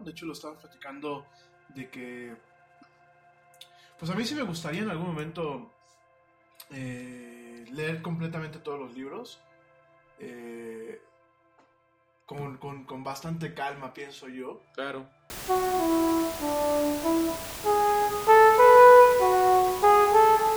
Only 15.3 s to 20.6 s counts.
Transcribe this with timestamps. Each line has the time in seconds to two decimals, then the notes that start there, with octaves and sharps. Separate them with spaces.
15.49 F#4
15.79 E4
16.41 D4
17.04 E4
17.65 G#4
18.28 A4
18.59 B4
19.21 F#4
19.83 G#4
20.14 A4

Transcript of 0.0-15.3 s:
De hecho, lo estamos platicando de que. Pues a mí sí me gustaría en algún momento eh, leer completamente todos los libros. Eh, con, con- con bastante calma, pienso yo. Claro.